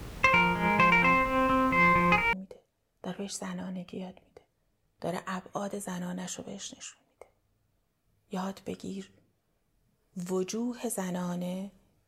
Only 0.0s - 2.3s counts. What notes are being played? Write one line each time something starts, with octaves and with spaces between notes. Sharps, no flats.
C5
F3 A#4
G#3
F3 C5
A#4
C4 C5
C4
C4
F3 C5
F3
G#4
A#4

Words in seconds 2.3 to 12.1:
میده. داره بهش زنانگی یاد میده. داره ابعاد زنانش رو بهش نشون میده. یاد بگیر. وجوه زنانه